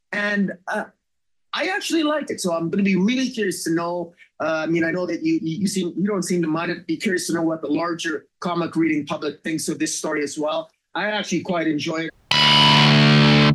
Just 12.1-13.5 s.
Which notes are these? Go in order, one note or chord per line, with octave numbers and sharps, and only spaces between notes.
D2 B5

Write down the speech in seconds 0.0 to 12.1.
And uh, I actually liked it. So I'm going to be really curious to know. Uh, I mean, I know that you you seem you don't seem to mind it. Be curious to know what the larger comic reading public thinks of this story as well. I actually quite enjoy it.